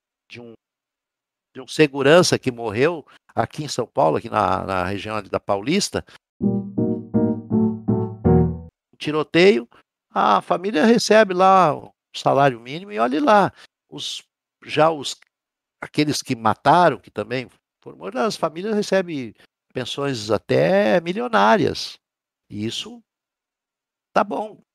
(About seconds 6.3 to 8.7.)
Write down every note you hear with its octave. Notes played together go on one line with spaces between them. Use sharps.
A#2 G3 A#3
A2 F#3 A#3 D#4
A2 F#3 A#3 D#4
A2 F#3 A3
A2 F#3 A3
E2 B2 F#3 A#3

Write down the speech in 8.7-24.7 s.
um tiroteio, a família recebe lá o salário mínimo e olhe lá, os, já os aqueles que mataram, que também foram mortos, as famílias recebem pensões até milionárias. E isso tá bom.